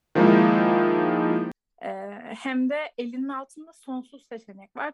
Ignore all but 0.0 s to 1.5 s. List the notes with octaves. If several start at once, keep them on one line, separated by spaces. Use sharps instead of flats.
D#3 F3 G#3 A#3 D#4 E4